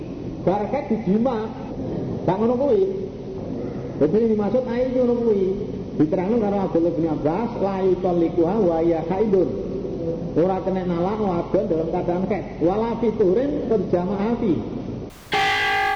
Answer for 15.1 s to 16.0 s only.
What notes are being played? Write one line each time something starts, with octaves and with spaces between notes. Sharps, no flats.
G#4 G5